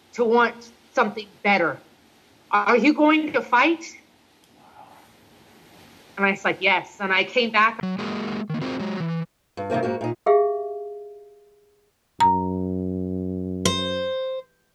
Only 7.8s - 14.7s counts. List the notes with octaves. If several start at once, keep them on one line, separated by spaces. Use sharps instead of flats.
F#3
G#3 A#3 F#4 G#4
D#3 A#3
C4 F4 F#4 G#4 A#4 C5
F#3 G#3
E3
G2
G2 C3 D#3 A#3 C4
G#2 A#3 F#4
A#2 D#4
G4 G#4 E5 F5
F#2 A#5
C5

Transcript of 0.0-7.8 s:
to want something better. Are you going to fight? And I was like, yes. And I came back.